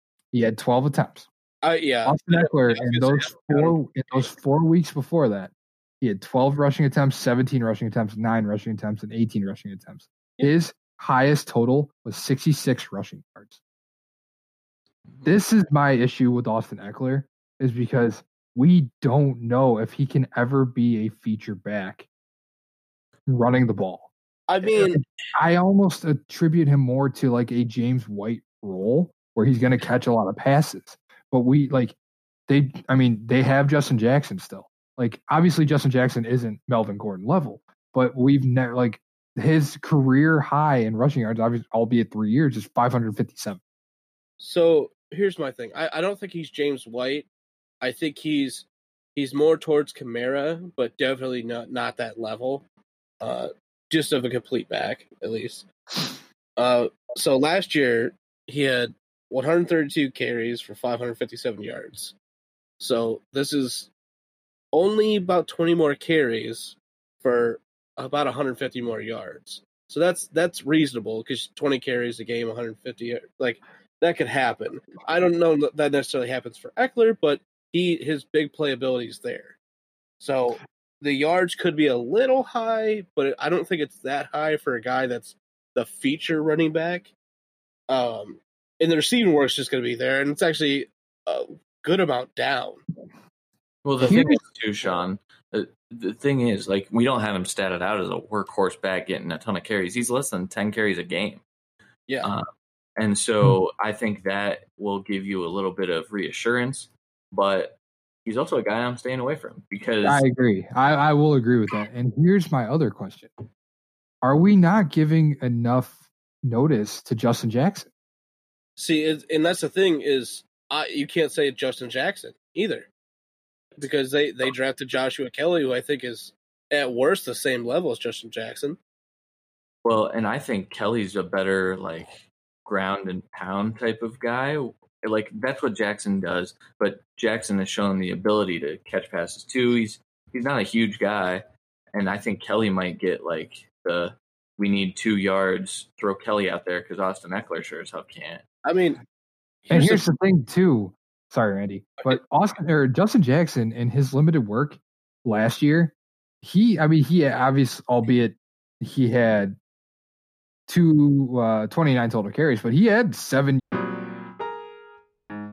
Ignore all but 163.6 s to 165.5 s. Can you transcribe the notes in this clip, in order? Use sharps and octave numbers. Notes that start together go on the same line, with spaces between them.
A#2 F#3 G3 C4 D#6
G#4 A#4 A#5
G#2